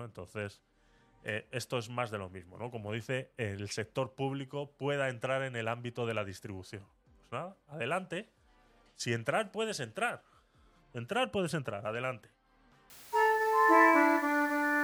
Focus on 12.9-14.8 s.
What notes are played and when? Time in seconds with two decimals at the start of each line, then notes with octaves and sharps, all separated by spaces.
13.13 A4 A#5
13.39 A4
13.53 C6
13.67 E4
13.94 D4
14.21 D4
14.48 D4